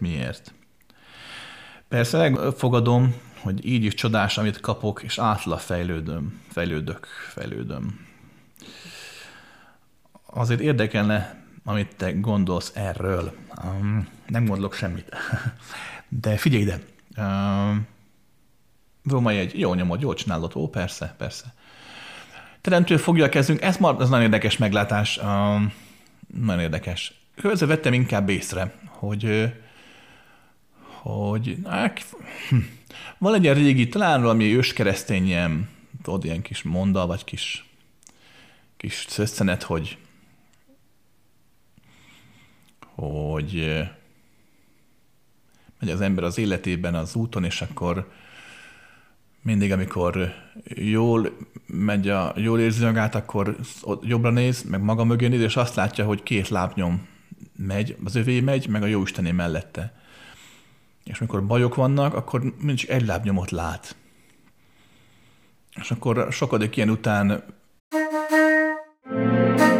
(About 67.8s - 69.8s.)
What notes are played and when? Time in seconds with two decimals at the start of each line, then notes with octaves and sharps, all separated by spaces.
67.92 D#4
68.11 D#4
68.30 D#4
69.07 A#2 F#3 A3 C4
69.58 D#4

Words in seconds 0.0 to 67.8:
Miért? Persze elfogadom, hogy így is csodás, amit kapok, és átla fejlődöm, fejlődök, fejlődöm. Azért érdekelne, amit te gondolsz erről. Um, nem gondolok semmit. De figyelj ide. Um, Római egy jó nyomod, jól csinálod, ó, persze, persze. Teremtő fogja a kezünk, ez, már, ez nagyon érdekes meglátás, um, nagyon érdekes. Közben vettem inkább észre, hogy hogy hát, hm, van egy ilyen régi, talán valami őskeresztény ilyen, tudod, ilyen kis monda, vagy kis, kis szösszenet, hogy hogy megy az ember az életében az úton, és akkor mindig, amikor jól megy a, jól érzi magát, akkor jobbra néz, meg maga mögé néz, és azt látja, hogy két lábnyom megy, az övé megy, meg a jó Istené mellette. És amikor bajok vannak, akkor mindig egy lábnyomot lát. És akkor sokadik ilyen után